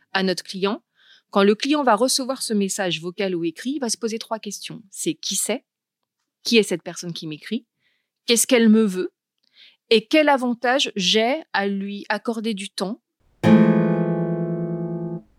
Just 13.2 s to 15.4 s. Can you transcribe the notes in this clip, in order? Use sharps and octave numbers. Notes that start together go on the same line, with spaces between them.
E3 F3 G#3 A3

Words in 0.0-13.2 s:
à notre client, quand le client va recevoir ce message vocal ou écrit, il va se poser trois questions. C'est qui c'est? Qui est cette personne qui m'écrit? Qu'est-ce qu'elle me veut? Et quel avantage j'ai à lui accorder du temps